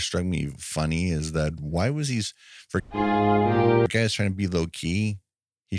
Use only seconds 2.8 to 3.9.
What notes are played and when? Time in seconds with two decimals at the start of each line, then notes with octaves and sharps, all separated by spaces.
2.94 G#2 F4 G#4
3.46 A#2 G4 A#4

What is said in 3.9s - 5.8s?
guys trying to be low key? He